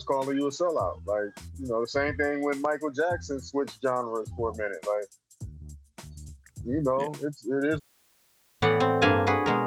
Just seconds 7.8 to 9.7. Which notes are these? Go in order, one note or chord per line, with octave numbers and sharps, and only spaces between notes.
A2 E3 B3 D5 F#5
C4
G2 A#3 A#4 G#5 A5
F#4 G#4 B4
B2 G#3 A#4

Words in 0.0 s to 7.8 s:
calling you a sellout. Like, you know, the same thing when Michael Jackson switched genres for a minute. Like, you know, it's it is